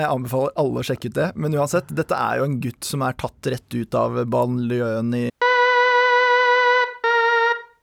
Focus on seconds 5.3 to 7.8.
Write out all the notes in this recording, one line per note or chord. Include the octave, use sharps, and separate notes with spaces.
B4
A#4